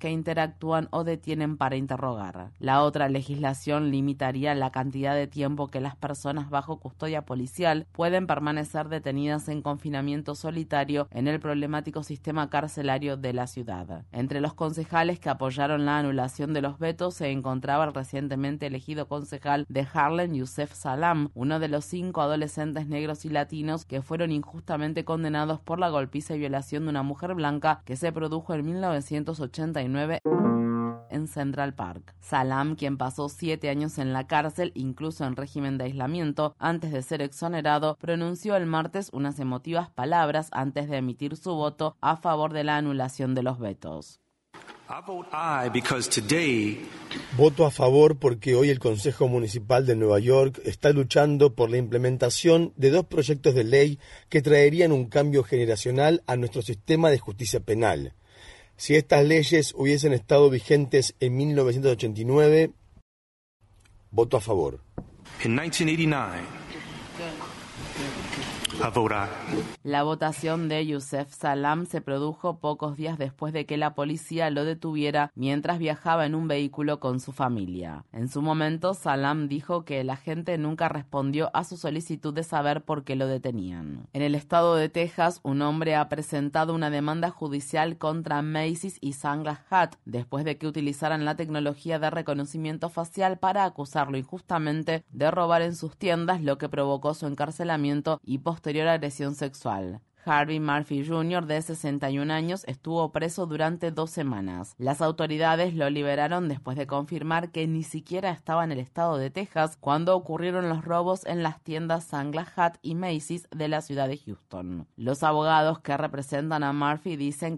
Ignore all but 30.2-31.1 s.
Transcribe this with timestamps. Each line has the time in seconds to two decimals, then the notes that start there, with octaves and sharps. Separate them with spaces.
30.25 D#3
30.32 F3
30.38 G#3
30.44 A#2